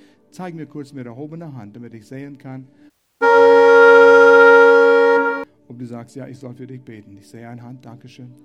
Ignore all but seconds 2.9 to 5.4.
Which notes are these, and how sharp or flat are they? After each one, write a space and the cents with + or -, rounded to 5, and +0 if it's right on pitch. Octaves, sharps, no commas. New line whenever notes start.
C#4 +0 A#4 +5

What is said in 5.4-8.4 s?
ob du sagst, ja, ich soll für dich beten. Ich sehe eine Hand, Dankeschön.